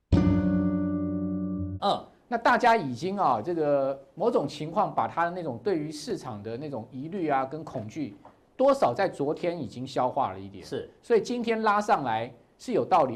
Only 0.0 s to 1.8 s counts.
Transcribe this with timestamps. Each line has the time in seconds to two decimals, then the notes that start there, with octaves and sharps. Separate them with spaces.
0.12 F#2 F3 F#3 D4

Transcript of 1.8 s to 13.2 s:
嗯，那大家已经啊，这个某种情况把它的那种对于市场的那种疑虑啊跟恐惧。多少在昨天已经消化了一点，是，所以今天拉上来是有道理。